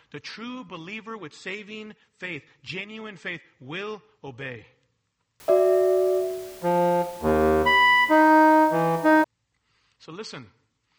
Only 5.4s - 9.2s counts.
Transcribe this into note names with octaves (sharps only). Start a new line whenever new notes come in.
F#4 D5 E5
F3
D#2
B5
D#4
E3
D#4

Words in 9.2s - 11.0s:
So listen,